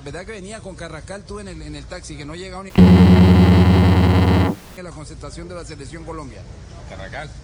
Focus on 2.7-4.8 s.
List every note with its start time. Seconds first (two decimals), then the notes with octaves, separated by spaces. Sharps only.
2.78 F2 G#2 F3 F#3